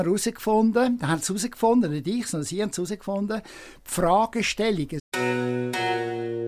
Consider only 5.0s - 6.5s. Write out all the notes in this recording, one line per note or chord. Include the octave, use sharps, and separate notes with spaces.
B2 F#3
A#2 F#3